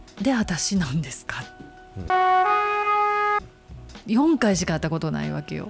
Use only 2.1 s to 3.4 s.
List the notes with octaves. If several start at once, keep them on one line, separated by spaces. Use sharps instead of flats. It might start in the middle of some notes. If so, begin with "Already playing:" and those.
Already playing: F#4
G#4
G#4